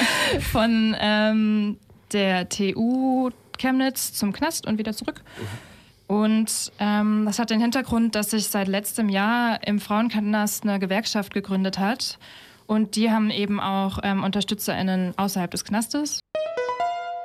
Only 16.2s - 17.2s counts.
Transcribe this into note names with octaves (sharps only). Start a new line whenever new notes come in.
D#5
E5
B4
B5
F5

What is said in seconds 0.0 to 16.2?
von ähm, der TU Chemnitz zum Knast und wieder zurück. Und ähm, das hat den Hintergrund, dass sich seit letztem Jahr im Frauenknast eine Gewerkschaft gegründet hat. Und die haben eben auch ähm, UnterstützerInnen außerhalb des Knastes.